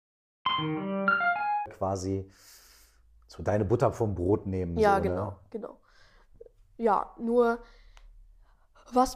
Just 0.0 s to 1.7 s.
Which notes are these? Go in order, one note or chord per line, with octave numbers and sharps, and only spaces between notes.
C6
D#3
G3
F6
F5
G#5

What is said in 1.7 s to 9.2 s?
quasi so deine Butter vom Brot nehmen. Ja, so, genau, Ne? genau. Ja, nur was